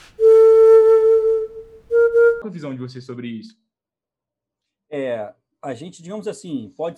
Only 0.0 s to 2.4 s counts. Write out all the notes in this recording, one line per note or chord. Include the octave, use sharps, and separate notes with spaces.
A4
A#4
A#4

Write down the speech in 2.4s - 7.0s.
é a visão de vocês sobre isso? É, a gente, digamos assim, pode